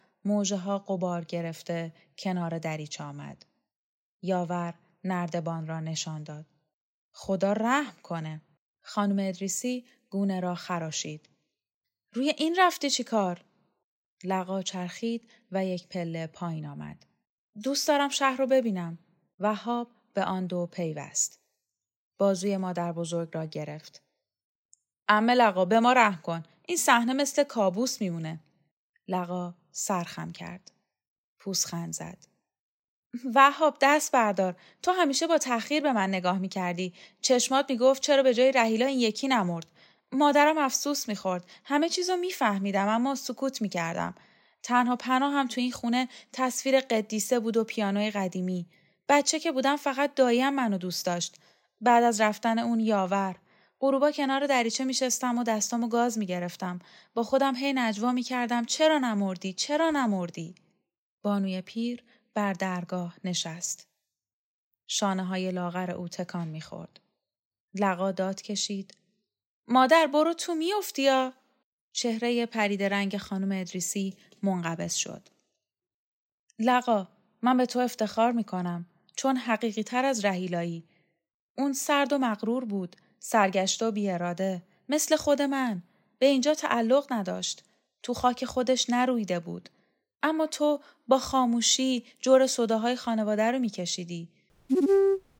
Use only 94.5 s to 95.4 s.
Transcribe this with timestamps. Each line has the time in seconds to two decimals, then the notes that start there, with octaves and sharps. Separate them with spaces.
94.70 C4
94.76 F#4
94.81 C#4
94.87 G4